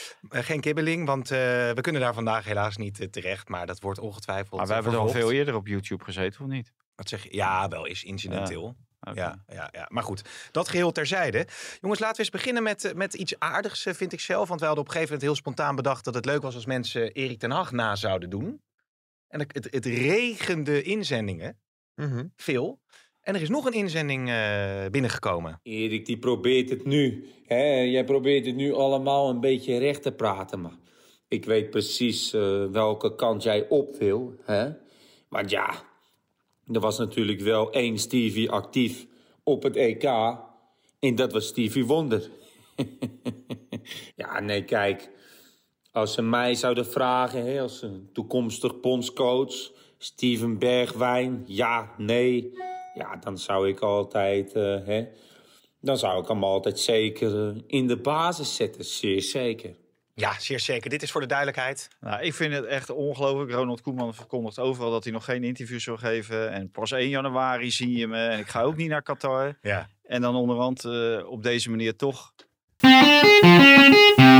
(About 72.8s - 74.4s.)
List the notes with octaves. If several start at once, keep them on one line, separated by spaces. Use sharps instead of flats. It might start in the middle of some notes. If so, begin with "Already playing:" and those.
C4
D4
G#4
F3
C#4
C#4
G#4
C3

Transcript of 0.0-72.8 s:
Eh, geen kibbeling, want eh, we kunnen daar vandaag helaas niet eh, terecht. Maar dat wordt ongetwijfeld Maar we hebben er al veel eerder op YouTube gezeten, of niet? Wat zeg je? Ja, wel is incidenteel. Ja, ja, ja, maar goed, dat geheel terzijde. Jongens, laten we eens beginnen met, met iets aardigs, vind ik zelf. Want wij hadden op een gegeven moment heel spontaan bedacht dat het leuk was als mensen Erik ten Hag na zouden doen. En het, het, het regende inzendingen, Mhm. veel. En er is nog een inzending eh, binnengekomen. Erik die probeert het nu. Hè? Jij probeert het nu allemaal een beetje recht te praten. Maar ik weet precies eh, welke kant jij op wil. Hè? Want ja, er was natuurlijk wel één Stevie actief op het EK. En dat was Stevie Wonder. ja, nee, kijk. Als ze mij zouden vragen, als een toekomstig bondscoach, Steven Bergwijn, ja, nee, ja, dan zou ik altijd, eh, hè, dan zou ik hem altijd zeker eh, in de basis zetten, zeer zeker. Ja, zeer zeker. Dit is voor de duidelijkheid. Nou, ik vind het echt ongelooflijk. Ronald Koeman verkondigt overal dat hij nog geen interviews wil geven. En pas 1 januari zie je me. En ik ga ook niet naar Qatar. Ja. En dan onderhand eh, op deze manier toch